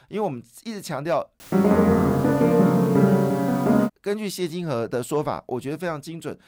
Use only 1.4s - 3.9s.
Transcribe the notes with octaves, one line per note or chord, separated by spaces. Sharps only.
F#3 G3
G#3
F2
A#3
G1
C#3
B3 D4
F3 A#3
C#3 F#3
A3
C#3 G3
F#3
C#3
B3
G#3 A#3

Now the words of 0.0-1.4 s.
因为我们一直强调。